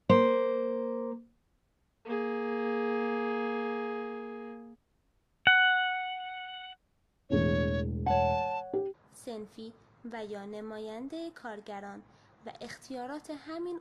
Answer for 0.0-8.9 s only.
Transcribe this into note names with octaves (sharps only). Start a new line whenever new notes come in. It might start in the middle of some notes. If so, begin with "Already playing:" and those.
A#3 C5
A#3 G#4
F#5
E1 E2 A2 C#5
C#5 F#5 A5
G4